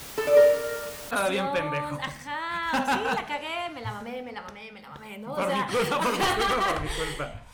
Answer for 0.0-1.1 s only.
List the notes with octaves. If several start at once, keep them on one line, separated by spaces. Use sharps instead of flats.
A4
D5
A#4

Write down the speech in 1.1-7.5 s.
estaba bien pendejo. Ajá, sí, la cagué, me la mamé, me la mamé, me la mamé, ¿no? Por o sea, mi culpa, por mi culpa, por mi culpa.